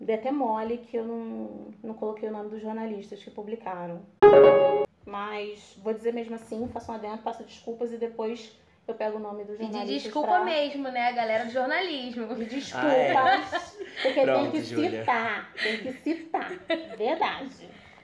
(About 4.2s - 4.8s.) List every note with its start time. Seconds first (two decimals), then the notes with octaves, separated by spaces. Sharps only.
4.22 G#4
4.33 C#5
4.44 C#5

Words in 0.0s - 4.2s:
Dei até mole que eu não, não coloquei o nome dos jornalistas que publicaram.